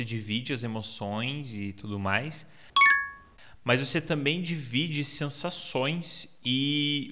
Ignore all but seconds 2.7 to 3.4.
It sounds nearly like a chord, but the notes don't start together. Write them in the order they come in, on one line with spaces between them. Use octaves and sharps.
C#6 C#7 A6 G#6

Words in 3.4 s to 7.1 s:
mas você também divide sensações e